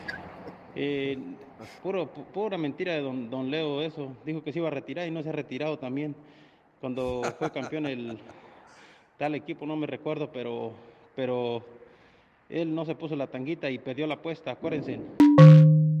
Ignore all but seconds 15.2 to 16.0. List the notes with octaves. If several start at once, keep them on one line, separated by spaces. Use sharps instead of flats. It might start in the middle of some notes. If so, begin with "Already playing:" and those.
Already playing: D4
D#3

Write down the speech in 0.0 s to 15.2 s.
Eh, puro, pu- pura mentira de don, don Leo eso. Dijo que se iba a retirar y no se ha retirado también. Cuando fue campeón el tal equipo, no me recuerdo, pero, pero él no se puso la tanguita y perdió la apuesta, acuérdense.